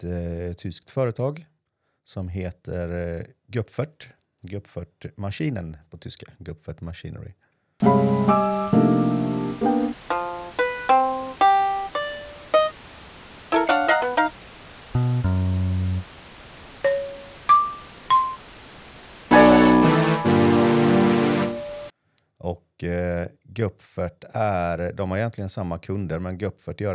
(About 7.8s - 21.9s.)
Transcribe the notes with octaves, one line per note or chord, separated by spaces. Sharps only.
G2 C3 G#3 C#5 F5 B5
G3 D#5 G#5 D6 E6
C3 F3 A3 A#3 D4 D#4
A#3 B3 D4 G5
F3
B4
C4
G4
D5
D#5
E4 A4 A#4
D4 C#5 F5 F#5
D#5 F5 F#5 A#5
B3
D#4 F5
B2
F#2
C#5
D6
C6
B1 A4 C#5 D5 F#5 G#5 B5
D#3 E3 A3
G2 A#2 D3 G3